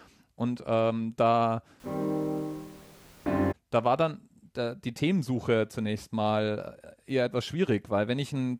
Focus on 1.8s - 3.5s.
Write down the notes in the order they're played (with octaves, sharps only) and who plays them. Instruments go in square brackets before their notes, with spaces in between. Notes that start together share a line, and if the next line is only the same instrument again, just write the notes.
[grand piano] D#3 G3 C4
F#2 D3 G3 C4 F4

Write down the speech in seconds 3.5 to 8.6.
da war dann da, die Themensuche zunächst mal eher etwas schwierig, weil wenn ich einen